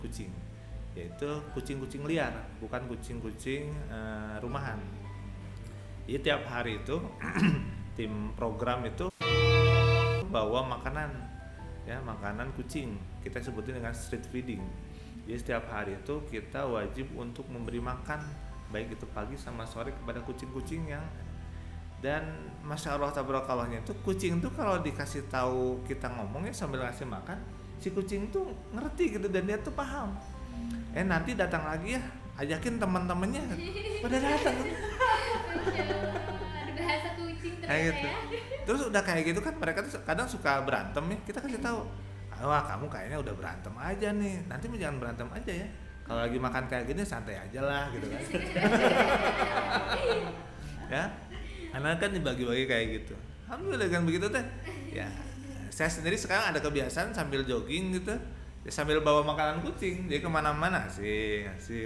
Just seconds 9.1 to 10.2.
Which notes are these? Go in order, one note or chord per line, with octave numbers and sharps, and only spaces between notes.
D#2 A#2 E4 A#4 D6